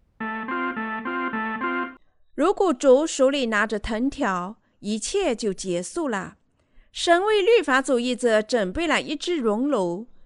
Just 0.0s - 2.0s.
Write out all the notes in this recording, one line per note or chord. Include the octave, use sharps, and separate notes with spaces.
A3
C4 F4
A3
C4 F4
A3
C4 F4